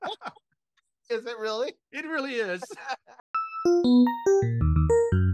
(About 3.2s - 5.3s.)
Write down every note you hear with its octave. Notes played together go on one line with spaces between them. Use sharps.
E6
F4
B3
A#5
G4
A#2
D#2
D#2
A#4
F#2